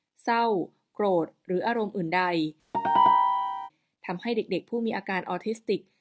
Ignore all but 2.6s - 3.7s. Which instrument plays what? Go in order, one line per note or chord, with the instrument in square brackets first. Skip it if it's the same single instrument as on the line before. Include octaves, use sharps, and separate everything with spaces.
[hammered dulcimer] A#5
G5
B5
G5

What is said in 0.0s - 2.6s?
เศร้าโกรธ หรืออารมณ์อื่นใด